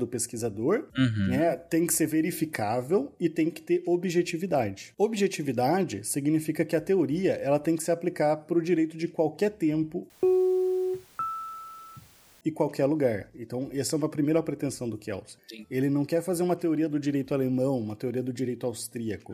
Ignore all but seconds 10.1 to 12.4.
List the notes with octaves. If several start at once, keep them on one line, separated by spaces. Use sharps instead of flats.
F#4
E6